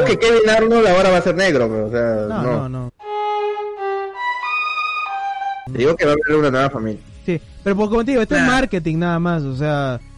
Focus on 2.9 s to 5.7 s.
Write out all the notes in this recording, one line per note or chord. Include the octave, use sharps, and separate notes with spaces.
G#4
G4
B5
D#6
G5